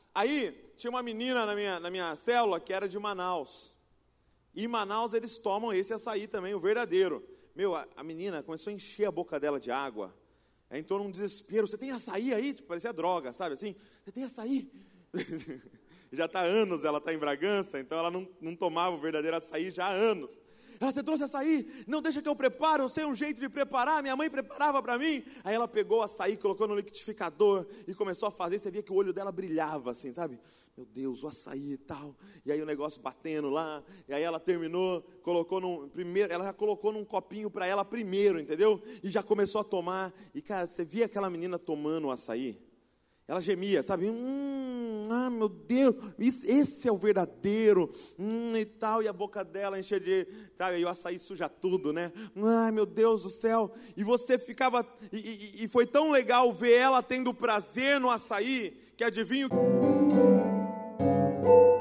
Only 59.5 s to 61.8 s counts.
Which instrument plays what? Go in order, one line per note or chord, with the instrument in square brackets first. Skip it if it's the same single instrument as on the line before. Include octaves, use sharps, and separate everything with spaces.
[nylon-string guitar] C3 F3 G3 B3
C#4 D4 C5
G3 B3 C#4 A#4 C5 E5
A3
G2 C#3 C#4
A#4 B4 F5 A5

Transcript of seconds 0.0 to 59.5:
Aí tinha uma menina na minha, na minha célula que era de Manaus. E em Manaus eles tomam esse açaí também, o verdadeiro. Meu, a, a menina começou a encher a boca dela de água. Aí entrou num desespero. Você tem açaí aí? Tipo, parecia droga, sabe assim? Você tem açaí? já está há anos, ela está em Bragança, então ela não, não tomava o verdadeiro açaí já há anos. Ela, você trouxe açaí? Não, deixa que eu preparo, eu sei um jeito de preparar, minha mãe preparava para mim. Aí ela pegou o açaí, colocou no liquidificador e começou a fazer, você via que o olho dela brilhava assim, sabe? Meu Deus, o açaí e tal. E aí o negócio batendo lá, e aí ela terminou, colocou num, primeiro, ela já colocou num copinho para ela primeiro, entendeu? E já começou a tomar. E cara, você via aquela menina tomando o açaí? Ela gemia, sabe? Hum, ah, meu Deus, esse é o verdadeiro. Hum, e tal, e a boca dela enchia de. Sabe, e o açaí suja tudo, né? Ai, meu Deus do céu. E você ficava. E, e, e foi tão legal ver ela tendo prazer no açaí, que adivinha o